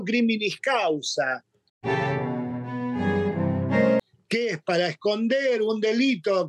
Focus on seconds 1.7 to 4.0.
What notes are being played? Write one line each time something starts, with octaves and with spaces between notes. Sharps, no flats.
A#2 C#3 E3 G4 A4
B2
B3
F#2 E3 G3 G#4
G2 C3 E3 F3
G3 A3 C#4 A#4 C5 D#5